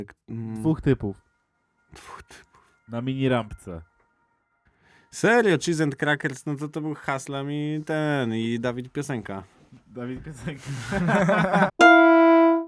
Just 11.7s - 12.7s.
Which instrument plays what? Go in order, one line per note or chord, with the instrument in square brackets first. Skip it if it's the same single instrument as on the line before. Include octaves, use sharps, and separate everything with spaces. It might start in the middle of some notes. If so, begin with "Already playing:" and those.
[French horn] E4 [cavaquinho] F5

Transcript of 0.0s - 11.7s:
k- Mm, Dwóch typów. dwóch typów. Na mini rampce. Serio, Cheese and Crackers, no to to był Haslam i ten, i Dawid Piosenka. Dawid Piosenki.